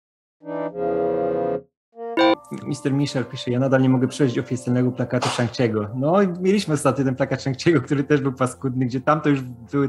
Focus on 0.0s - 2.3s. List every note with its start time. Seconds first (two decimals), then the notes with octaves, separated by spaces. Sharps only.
0.43 E3 D4 D#4
0.70 E2 C#3 F3
1.95 A#3
2.17 A#3 E4 C5 G5